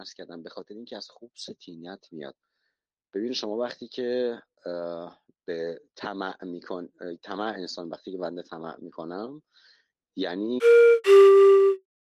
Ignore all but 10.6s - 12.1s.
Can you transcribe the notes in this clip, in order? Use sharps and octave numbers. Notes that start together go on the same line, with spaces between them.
A#4
G4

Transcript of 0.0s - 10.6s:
عرض کردم؟ به خاطر اینکه از خوب ستینیت میاد. ببین شما وقتی که به طمع میکن طمع انسان وقتی که بنده طمع می‌کنم یعنی